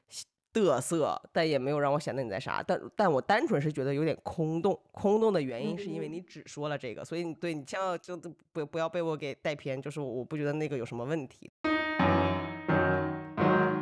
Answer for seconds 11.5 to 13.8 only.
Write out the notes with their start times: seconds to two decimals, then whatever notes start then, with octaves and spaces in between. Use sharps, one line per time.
11.64 D#4
11.99 F#2 E3
12.68 F#2 D#3 F#3
13.37 G#2 D#3 F#3